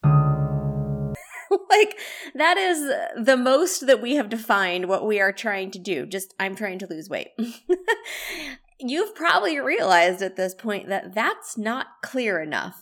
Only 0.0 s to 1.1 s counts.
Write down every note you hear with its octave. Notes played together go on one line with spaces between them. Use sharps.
C#2 D3 D#6